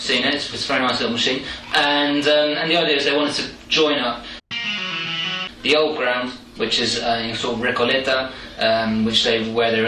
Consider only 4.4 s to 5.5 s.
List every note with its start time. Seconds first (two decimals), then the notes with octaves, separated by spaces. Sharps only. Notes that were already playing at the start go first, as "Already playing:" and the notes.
4.52 A#3
4.64 G#3
4.77 F#3
4.90 E3
5.07 E3
5.24 F#3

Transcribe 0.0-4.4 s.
seen it. It's, it's a very nice little machine. And um, and the idea is they wanted to join up